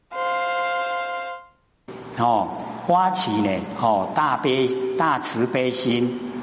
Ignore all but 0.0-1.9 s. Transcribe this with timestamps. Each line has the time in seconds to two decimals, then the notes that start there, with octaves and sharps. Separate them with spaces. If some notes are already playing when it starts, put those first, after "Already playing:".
0.15 C5 F5